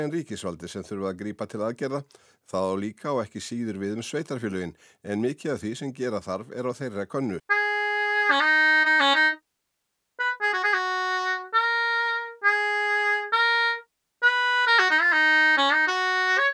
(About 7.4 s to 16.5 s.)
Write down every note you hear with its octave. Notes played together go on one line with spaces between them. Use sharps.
G#4
C#4
D#4
D#4
C#4
D#4
B4
G#4
F#4
G#4
F#4
A#4
G#4
A#4
B4
A#4
F#4
D#4
F4
D#4
C#4
D#4
F#4
C#5